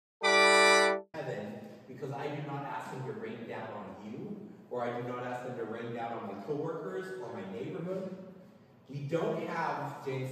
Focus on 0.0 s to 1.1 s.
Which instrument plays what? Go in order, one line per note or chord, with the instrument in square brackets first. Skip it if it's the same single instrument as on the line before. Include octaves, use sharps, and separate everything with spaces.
[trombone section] G3 E4 A4 [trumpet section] F#5 B5 D6